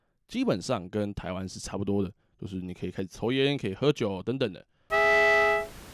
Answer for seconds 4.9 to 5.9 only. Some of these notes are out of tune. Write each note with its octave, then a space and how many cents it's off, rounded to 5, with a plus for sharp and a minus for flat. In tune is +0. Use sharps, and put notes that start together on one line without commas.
G#4 +0 E5 +0